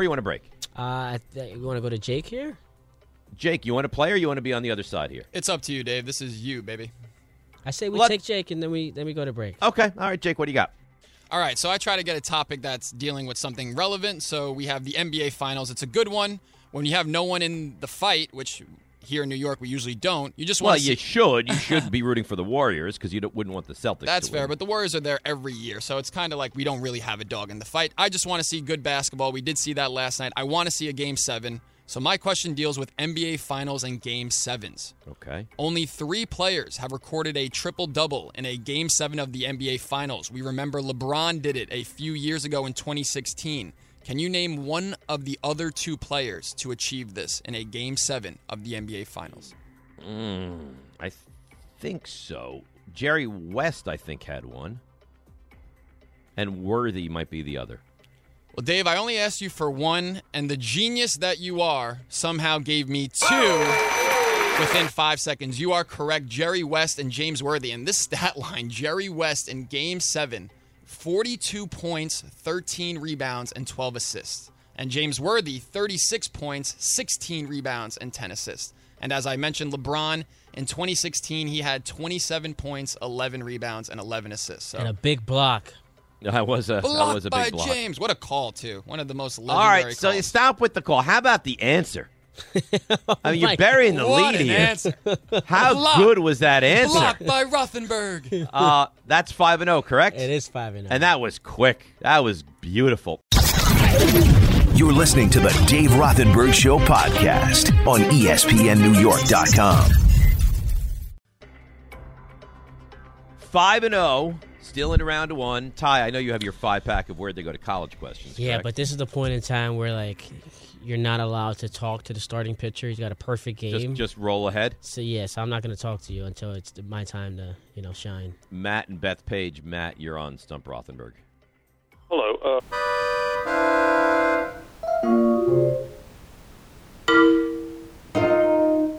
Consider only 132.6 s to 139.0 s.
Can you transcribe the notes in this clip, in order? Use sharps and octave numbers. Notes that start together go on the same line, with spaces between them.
B4 D5 B5 D#6 G6
D4 E4 B4 C5 F5
E5 F5
A#3 F4 D5 F5 C#6 D#6
F4 F#4
C3 G#4 C5 D5
E4 A#4 D6
D#4 F4 A#4